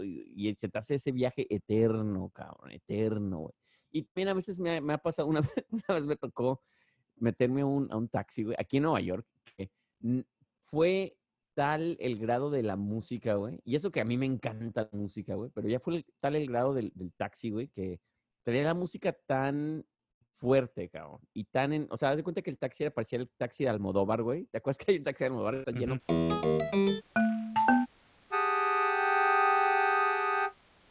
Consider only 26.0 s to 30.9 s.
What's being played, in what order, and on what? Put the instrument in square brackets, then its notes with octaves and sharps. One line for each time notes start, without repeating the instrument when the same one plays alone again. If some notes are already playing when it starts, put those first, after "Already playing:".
[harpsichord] E2
G#4
D#2
E5
G3
A4
[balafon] A3
A5
B3
[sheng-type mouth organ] G4 G#4 F#5 G5 A5 D#6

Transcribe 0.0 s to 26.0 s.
y se te hace ese viaje eterno, cabrón, eterno, güey. Y también a veces me ha, me ha pasado, una, una vez me tocó meterme a un, a un taxi, güey, aquí en Nueva York, que fue tal el grado de la música, güey, y eso que a mí me encanta la música, güey, pero ya fue el- tal el grado del, del taxi, güey, que traía la música tan fuerte, cabrón. Y tan en, o sea, haz de cuenta que el taxi era parecía el taxi de Almodóvar, güey. ¿Te acuerdas que hay un taxi de Almodóvar está lleno Ujú.